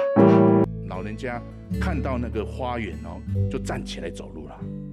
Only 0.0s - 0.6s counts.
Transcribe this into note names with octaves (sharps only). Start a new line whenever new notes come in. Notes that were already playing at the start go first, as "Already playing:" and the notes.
Already playing: C#5
A2 E3 G3 A#3